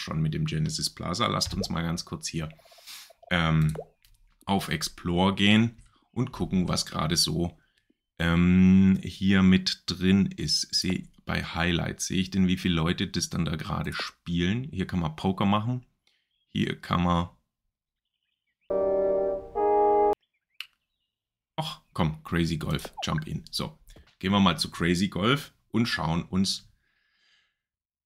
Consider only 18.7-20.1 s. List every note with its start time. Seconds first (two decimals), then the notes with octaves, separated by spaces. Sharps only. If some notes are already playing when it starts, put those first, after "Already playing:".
Already playing: F#2 D#3 G3
19.55 A#3 D#4 G#4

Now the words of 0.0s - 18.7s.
schon mit dem Genesis Plaza. Lasst uns mal ganz kurz hier ähm, auf Explore gehen und gucken, was gerade so ähm, hier mit drin ist. Seh, bei Highlights sehe ich denn, wie viele Leute das dann da gerade spielen. Hier kann man Poker machen. Hier kann man...